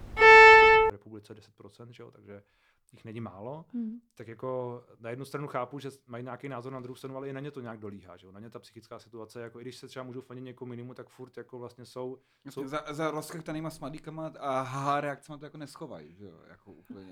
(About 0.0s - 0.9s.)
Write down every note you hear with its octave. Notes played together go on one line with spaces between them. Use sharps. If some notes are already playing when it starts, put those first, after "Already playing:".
A4